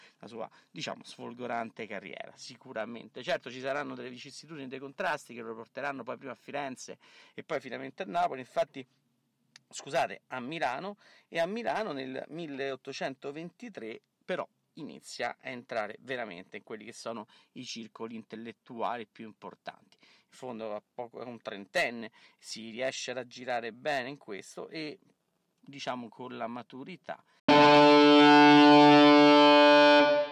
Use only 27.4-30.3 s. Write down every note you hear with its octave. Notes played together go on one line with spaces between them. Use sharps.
D4 A4